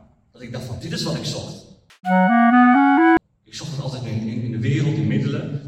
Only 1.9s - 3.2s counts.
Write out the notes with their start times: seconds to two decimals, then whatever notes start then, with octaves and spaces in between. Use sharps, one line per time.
2.05 F#3 F#5
2.28 A#3
2.51 B3
2.75 C#4
2.98 E4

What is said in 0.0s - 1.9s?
Dat ik dacht van, dit is wat ik zocht.